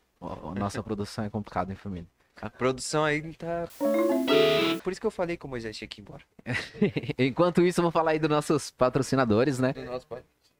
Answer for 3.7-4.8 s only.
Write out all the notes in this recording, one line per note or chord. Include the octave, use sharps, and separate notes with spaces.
A3 D4 C#5
E4 F4
C4 E5
D#2 D4 F#4 G#4 A4 E5
F#3 E4